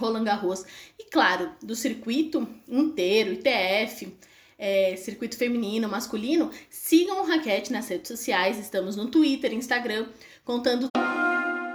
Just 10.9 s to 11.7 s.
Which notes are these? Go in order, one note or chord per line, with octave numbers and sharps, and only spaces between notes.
B3 C4 D#4 F4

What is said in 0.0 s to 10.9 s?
Roland Garros e, claro, do circuito inteiro, ITF, é, circuito feminino, masculino, sigam o Raquete nas redes sociais. Estamos no Twitter, Instagram, contando